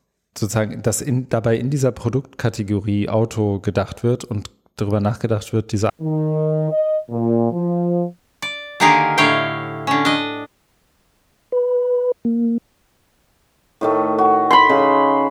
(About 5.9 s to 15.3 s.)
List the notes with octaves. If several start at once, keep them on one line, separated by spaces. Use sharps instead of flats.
D#3
D#5
A#2
F3
D5
D3 D#3 A#3 G4 G#4 A#4
A2 D3 E4 C#5 F5 G5
D3 C#4
D4 D#5
B4
A#3
A2 D#3 A3
F#4
B5 C6
C#3 D#4 G#4